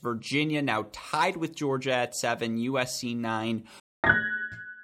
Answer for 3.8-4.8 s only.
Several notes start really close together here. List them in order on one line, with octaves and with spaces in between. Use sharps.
A#6 G#6 F#6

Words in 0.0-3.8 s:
Virginia now tied with Georgia at seven. USC nine.